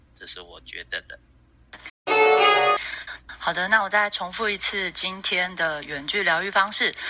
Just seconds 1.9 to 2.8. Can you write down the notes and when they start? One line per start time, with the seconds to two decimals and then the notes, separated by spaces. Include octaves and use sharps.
2.07 F#3 A4
2.23 A#3 D4 F#4
2.38 F#3 G#4
2.54 A#3 D4 F#4